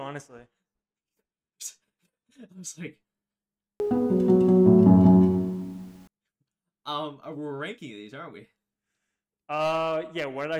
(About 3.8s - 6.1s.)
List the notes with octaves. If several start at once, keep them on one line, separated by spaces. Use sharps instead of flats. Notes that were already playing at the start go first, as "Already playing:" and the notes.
Already playing: G#4
B3
F#3
F#3
F#3
A2
F#2
F#2